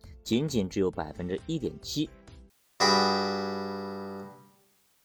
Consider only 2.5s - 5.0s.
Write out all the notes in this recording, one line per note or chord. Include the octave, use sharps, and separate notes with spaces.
G2 F#4 G#4 G5 B5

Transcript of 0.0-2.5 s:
仅仅只有百分之一点七。